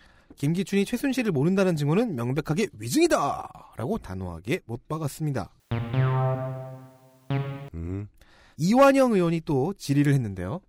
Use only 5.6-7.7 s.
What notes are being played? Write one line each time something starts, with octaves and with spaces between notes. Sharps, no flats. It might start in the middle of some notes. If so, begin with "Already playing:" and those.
A#2
C3
C#3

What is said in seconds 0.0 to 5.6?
김기춘이 최순실을 모른다는 증언은 명백하게 위증이다! 라고 단호하게 못 박았습니다.